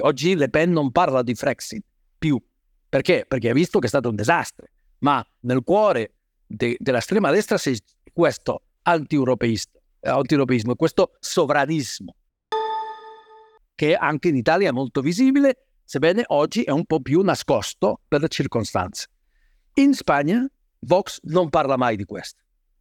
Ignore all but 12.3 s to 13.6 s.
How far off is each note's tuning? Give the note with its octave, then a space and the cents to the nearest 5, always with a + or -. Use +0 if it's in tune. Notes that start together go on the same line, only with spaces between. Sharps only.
A4 +0 A5 +0 D#6 +0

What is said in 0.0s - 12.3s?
Oggi Le Pen non parla di Frexit più. Perché? Perché ha visto che è stato un disastro. Ma nel cuore de- dell'estrema destra c'è questo anti-europeismo, questo sovranismo,